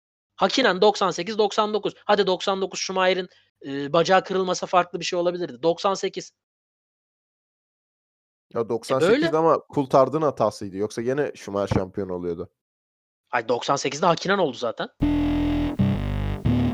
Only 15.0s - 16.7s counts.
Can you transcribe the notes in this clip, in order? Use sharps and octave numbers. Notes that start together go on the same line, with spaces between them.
E1 D4
G2 C3 G3
G1
D2 A2 F#3 B3